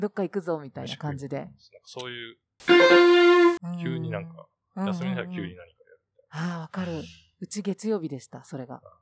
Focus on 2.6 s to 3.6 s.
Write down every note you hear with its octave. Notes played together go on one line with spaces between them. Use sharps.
F4
C5
F4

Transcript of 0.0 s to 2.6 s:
どっか行くぞ、みたいな感じで。なんかそういう、